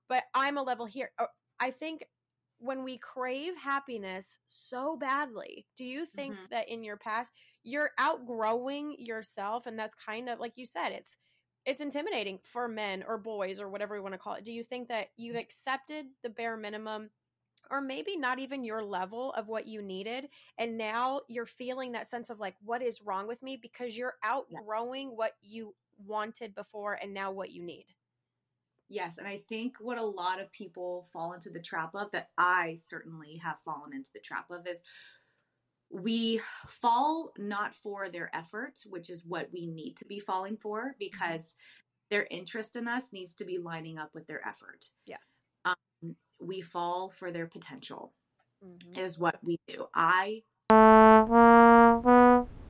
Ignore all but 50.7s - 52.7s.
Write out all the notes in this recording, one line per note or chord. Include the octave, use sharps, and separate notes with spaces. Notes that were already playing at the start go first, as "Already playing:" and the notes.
Already playing: A3
A#3
B3